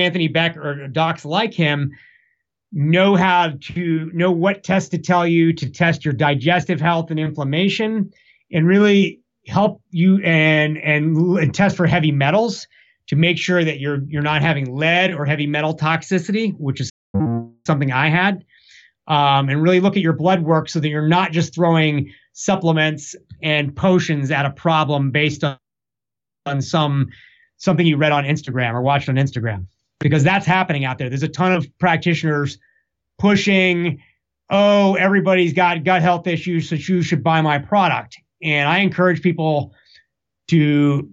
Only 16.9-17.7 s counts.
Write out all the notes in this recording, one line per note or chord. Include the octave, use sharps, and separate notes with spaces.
G2
D#3
A#2